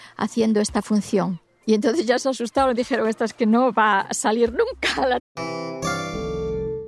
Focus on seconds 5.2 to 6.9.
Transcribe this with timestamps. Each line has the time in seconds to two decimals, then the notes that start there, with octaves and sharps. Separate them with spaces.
5.37 C3 E3
5.83 G2 E3 C#5 D5 F5
6.13 F1 C2 D#3 A4